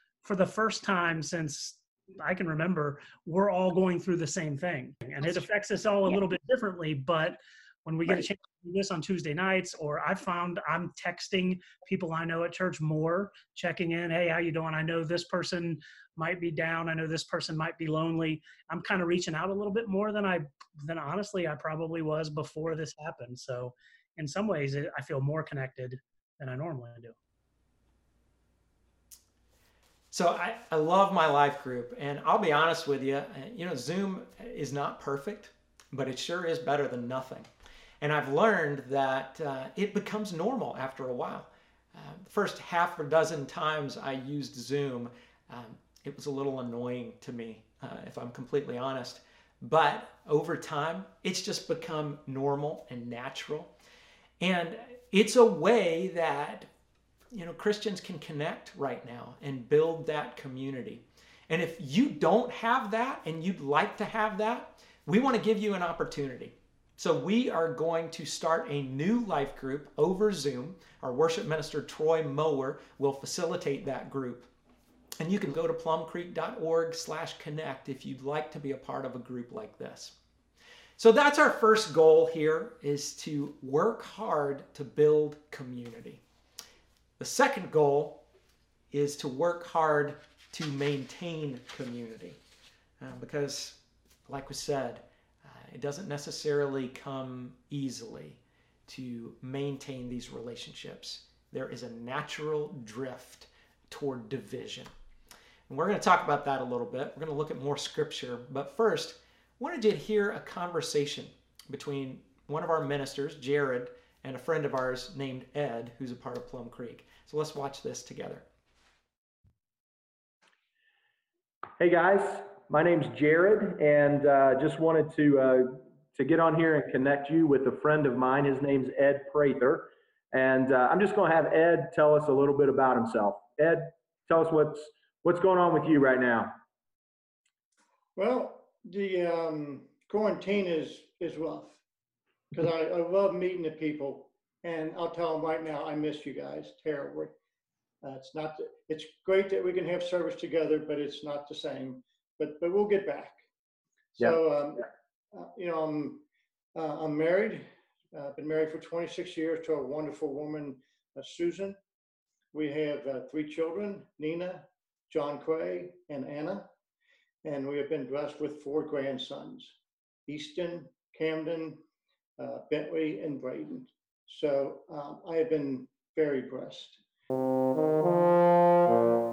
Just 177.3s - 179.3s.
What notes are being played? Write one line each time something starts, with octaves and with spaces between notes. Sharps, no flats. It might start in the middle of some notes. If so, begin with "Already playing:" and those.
Already playing: C3
D#3
F3
A#2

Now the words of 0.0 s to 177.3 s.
for the first time since I can remember, we're all going through the same thing, and it affects us all a little bit differently. But when we get a chance to do this on Tuesday nights, or I found I'm texting people I know at church more, checking in, hey, how you doing? I know this person might be down. I know this person might be lonely. I'm kind of reaching out a little bit more than I than honestly I probably was before this happened. So in some ways, I feel more connected than I normally do. So I, I love my life group, and I'll be honest with you. uh, You know, Zoom is not perfect, but it sure is better than nothing. And I've learned that uh, it becomes normal after a while. Uh, the first half a dozen times I used Zoom, um, it was a little annoying to me, uh, if I'm completely honest. But over time, it's just become normal and natural. And it's a way that you know Christians can connect right now and build that community. And if you don't have that and you'd like to have that, we want to give you an opportunity. So we are going to start a new life group over Zoom. Our worship minister Troy Mower will facilitate that group. And you can go to plumcreek.org/connect if you'd like to be a part of a group like this. So that's our first goal here is to work hard to build community. The second goal is to work hard to maintain community. Uh, because, like we said, uh, it doesn't necessarily come easily to maintain these relationships. There is a natural drift toward division. And we're going to talk about that a little bit. We're going to look at more scripture. But first, I wanted to hear a conversation between one of our ministers, Jared, and a friend of ours named Ed, who's a part of Plum Creek. So let's watch this together. Hey guys, my name's Jared, and uh, just wanted to uh, to get on here and connect you with a friend of mine. His name's Ed Prather, and uh, I'm just going to have Ed tell us a little bit about himself. Ed, tell us what's what's going on with you right now. Well, the um, quarantine is is rough because I, I love meeting the people, and I'll tell them right now I miss you guys terribly. Uh, it's not. The, it's great that we can have service together, but it's not the same. But but we'll get back. So um, uh, you know I'm uh, I'm married. Uh, been married for 26 years to a wonderful woman, uh, Susan. We have uh, three children: Nina, John Quay, and Anna and we have been blessed with four grandsons Easton, Camden, uh, Bentley, and Braden. So um, I have been very blessed.